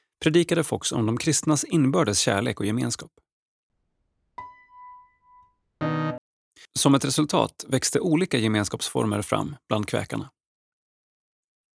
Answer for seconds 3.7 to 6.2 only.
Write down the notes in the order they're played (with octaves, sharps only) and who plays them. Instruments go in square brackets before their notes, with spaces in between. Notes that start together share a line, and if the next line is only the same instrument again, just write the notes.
[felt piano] B5
[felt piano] B2 B3 D4 [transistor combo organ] D#3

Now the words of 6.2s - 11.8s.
Som ett resultat växte olika gemenskapsformer fram bland kväkarna.